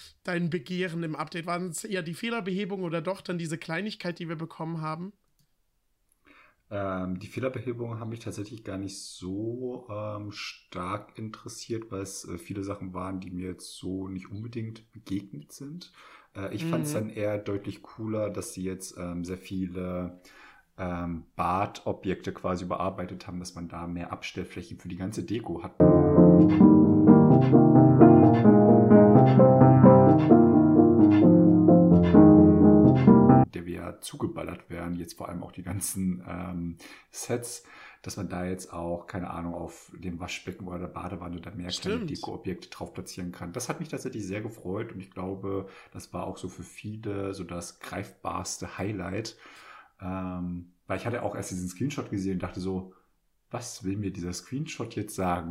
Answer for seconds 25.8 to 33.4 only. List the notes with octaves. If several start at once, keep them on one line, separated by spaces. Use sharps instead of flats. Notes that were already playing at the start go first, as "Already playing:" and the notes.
Already playing: F2 D3 F3 C4 D#4
F2
D3 F3 C4 D#4
G#2
D#3 G3 A#3
G#2
D#3 G3 A#3
C3
D#3 A#3 F4
C3
D#3 A#3 F4
A#2
G#3 D#4
A#2
G#3 D#4
C3
G3 C4
C3
G3 C4
D#3
A#3 F4
D#3
A#3 F4
G#2
F3 C4 F4
G#2
F3 C4 F4
F2
D#3 G#3
F2
D#3 G#3
C3
G3 A#3
C3